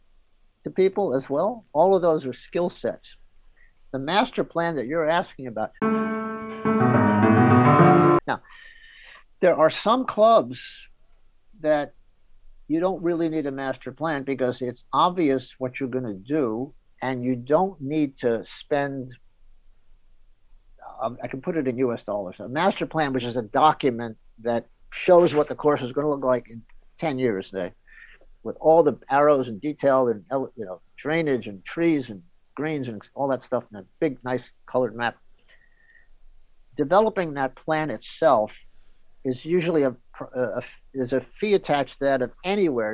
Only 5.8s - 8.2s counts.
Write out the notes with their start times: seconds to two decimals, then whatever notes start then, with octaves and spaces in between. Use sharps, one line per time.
5.82 A3
6.65 A3
6.80 B2
6.94 G#2
7.22 A2
7.37 B2
7.50 B2
7.65 D3
7.79 F3